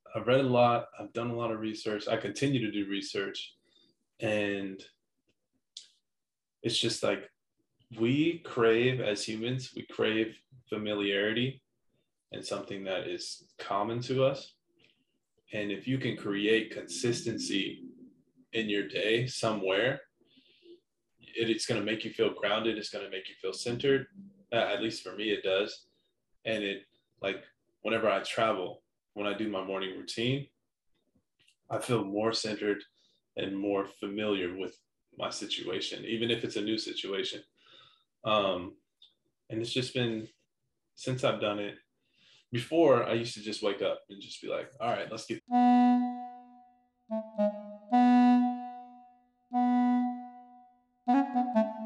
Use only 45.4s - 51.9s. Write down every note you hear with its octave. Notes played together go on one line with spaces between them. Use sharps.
B3
A3
G#3
B3
B3
B3
C#4
B3
A3